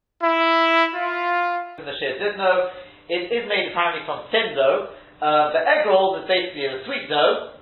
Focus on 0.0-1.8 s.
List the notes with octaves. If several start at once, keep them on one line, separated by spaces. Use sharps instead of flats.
E4
F4